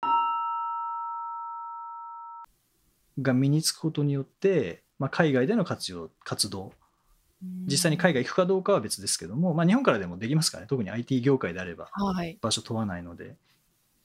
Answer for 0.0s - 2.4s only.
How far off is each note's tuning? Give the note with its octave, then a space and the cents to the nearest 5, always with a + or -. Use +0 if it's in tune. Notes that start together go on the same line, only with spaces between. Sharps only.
A#5 +0 E6 +0